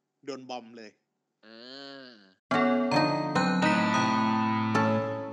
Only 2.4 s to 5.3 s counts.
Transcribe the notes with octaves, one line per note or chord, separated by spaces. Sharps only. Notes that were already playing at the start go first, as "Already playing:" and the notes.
B3 C#4 F#4 A4
D3 F3 D#4 A#5
F#3 C4 A#5 F#6
A2 D#4 F#6 B6
C3 A#5 D#6
C#4 A4